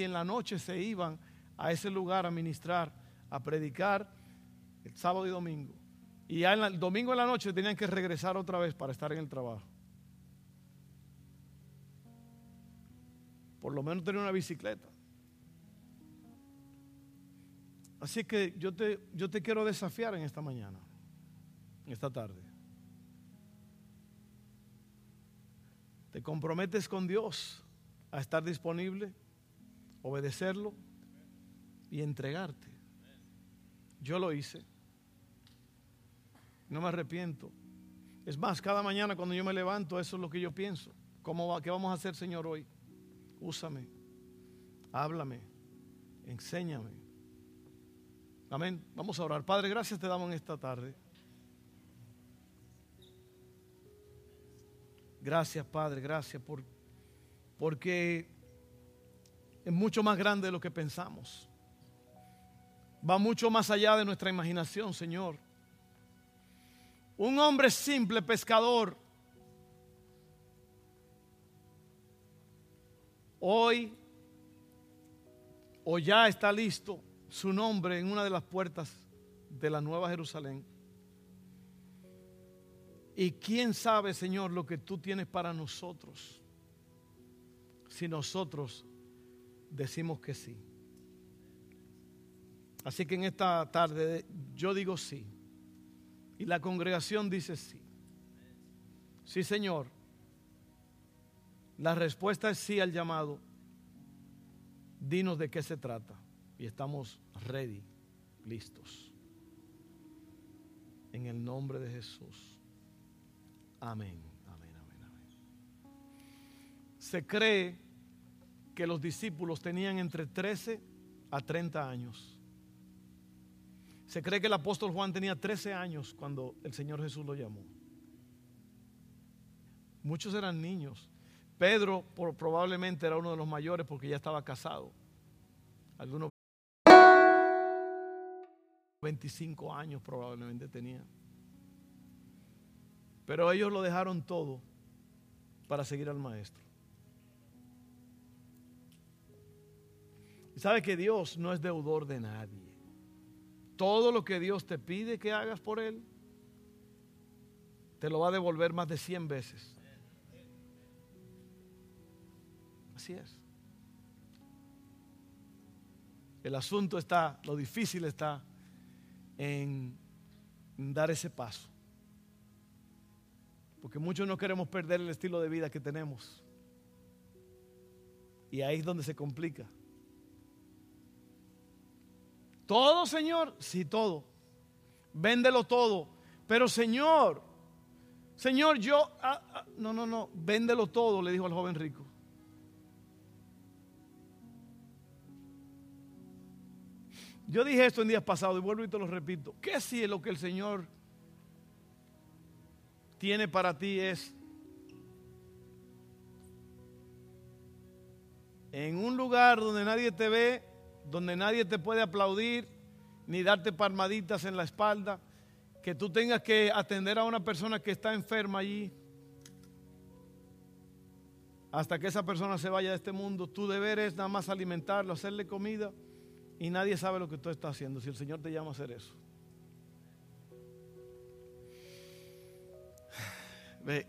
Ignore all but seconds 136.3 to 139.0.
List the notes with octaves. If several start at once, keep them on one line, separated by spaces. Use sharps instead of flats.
E4 F#4